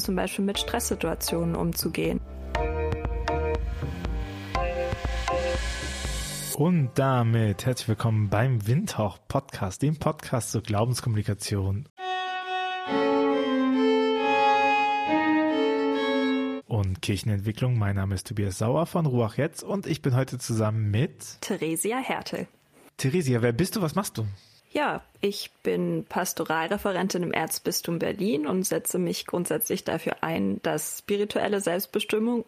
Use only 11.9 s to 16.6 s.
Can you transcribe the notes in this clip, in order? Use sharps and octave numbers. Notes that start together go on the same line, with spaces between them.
F#4
F#4
C#4 A4
C4 C5
A4
C#4 G#4
D#4
C#4 A4
C4 C#5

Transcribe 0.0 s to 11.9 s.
zum Beispiel mit Stresssituationen umzugehen. Und damit herzlich willkommen beim Windhauch Podcast, dem Podcast zur Glaubenskommunikation